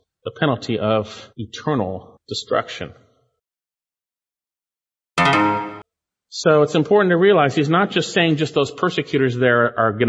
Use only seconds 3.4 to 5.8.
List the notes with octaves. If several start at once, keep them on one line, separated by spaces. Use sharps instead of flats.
F2
C#3
G#2